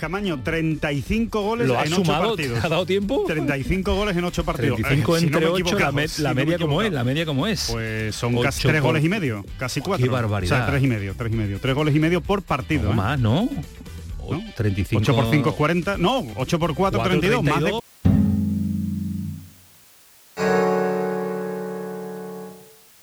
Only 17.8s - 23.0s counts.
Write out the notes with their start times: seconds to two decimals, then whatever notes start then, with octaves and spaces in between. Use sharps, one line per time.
18.04 F#2 D#3 G#3 C4
20.37 F#2 D3 D#3 F#3 C#4 D#4